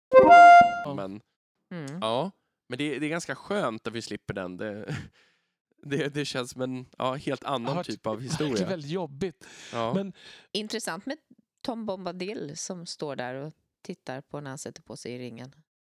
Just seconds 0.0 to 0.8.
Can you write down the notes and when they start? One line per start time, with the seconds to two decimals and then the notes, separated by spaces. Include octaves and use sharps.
0.14 C5
0.19 G4
0.24 D#4
0.29 F5